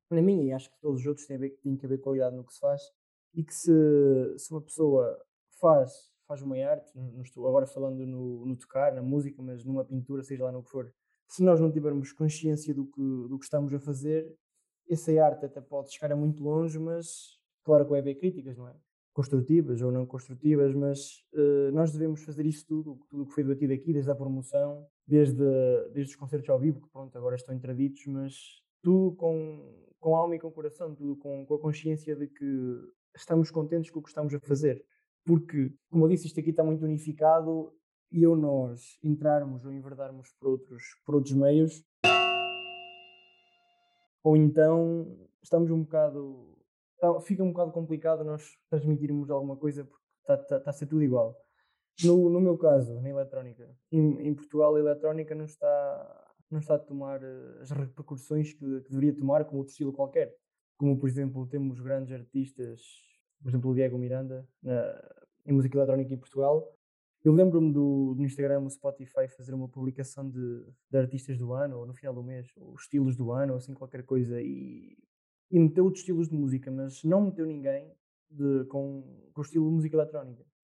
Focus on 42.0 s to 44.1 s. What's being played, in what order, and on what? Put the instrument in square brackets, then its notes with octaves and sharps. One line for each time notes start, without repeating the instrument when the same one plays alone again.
[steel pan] F#4 E5 [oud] F5 [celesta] E7 F7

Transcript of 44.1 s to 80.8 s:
ou então estamos um bocado. Fica um bocado complicado nós transmitirmos alguma coisa está tá, tá a ser tudo igual. No, no meu caso, na eletrónica, em, em Portugal a eletrónica não está, não está a tomar eh, as repercussões que, que deveria tomar com outro estilo qualquer. Como, por exemplo, temos grandes artistas, por exemplo, o Diego Miranda, na, em música eletrónica em Portugal. Eu lembro-me do, do Instagram, o Spotify, fazer uma publicação de, de artistas do ano, ou no final do mês, ou estilos do ano, ou assim qualquer coisa, e, e meteu outros estilos de música, mas não meteu ninguém de, com, com o estilo de música eletrónica.